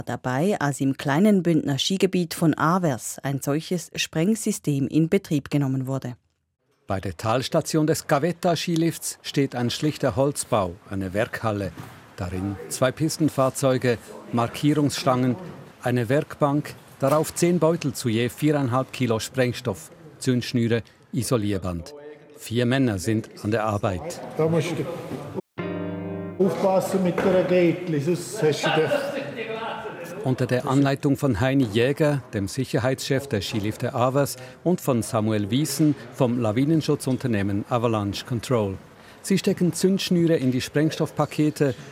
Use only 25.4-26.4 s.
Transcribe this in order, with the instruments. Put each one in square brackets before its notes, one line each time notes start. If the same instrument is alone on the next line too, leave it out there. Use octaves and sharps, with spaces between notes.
[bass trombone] G2 [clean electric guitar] F3 G3 D#4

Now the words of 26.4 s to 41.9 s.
aufpassen mit der Gätli, sonst hast du den unter der Anleitung von Heini Jäger, dem Sicherheitschef der Skilifte Avers, und von Samuel Wiesen vom Lawinenschutzunternehmen Avalanche Control. Sie stecken Zündschnüre in die Sprengstoffpakete